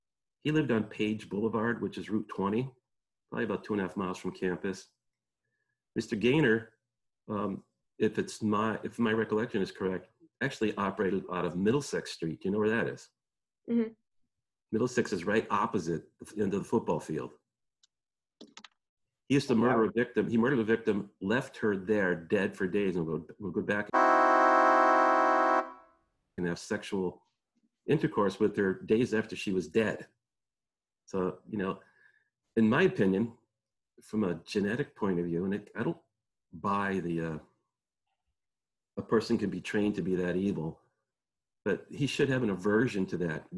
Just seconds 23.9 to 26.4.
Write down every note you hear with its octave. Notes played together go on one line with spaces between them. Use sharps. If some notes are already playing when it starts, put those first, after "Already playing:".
C4 D#4 E4 F#4